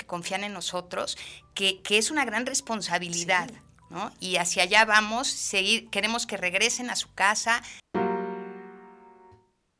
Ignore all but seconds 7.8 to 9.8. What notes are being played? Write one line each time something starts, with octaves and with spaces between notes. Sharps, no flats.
F#3 G3 A#3 F4 F#4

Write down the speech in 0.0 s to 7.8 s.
que confían en nosotros, que, que es una gran responsabilidad. Y hacia allá vamos, seguir, queremos que regresen a su casa,